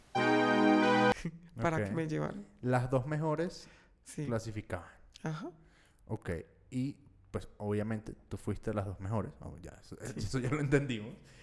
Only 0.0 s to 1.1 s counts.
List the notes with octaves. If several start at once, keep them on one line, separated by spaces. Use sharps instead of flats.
B2 G#3 D#4 G5
B4